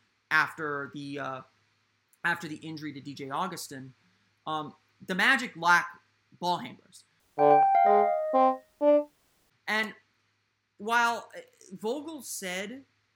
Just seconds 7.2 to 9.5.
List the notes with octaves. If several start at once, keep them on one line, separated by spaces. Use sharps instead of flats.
D3 G5
G5
G5
F5
G#3 D#5
C4
D4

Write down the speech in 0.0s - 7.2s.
after the uh, after the injury to DJ Augustin. Um, the Magic lack ball handlers,